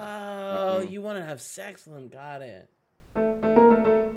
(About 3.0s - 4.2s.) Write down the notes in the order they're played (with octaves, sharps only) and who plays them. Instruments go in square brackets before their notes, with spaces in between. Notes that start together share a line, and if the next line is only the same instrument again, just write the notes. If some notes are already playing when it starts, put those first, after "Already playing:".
[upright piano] A3 A4
A3 A4
A#3 A#4
A3 A4
A3 A4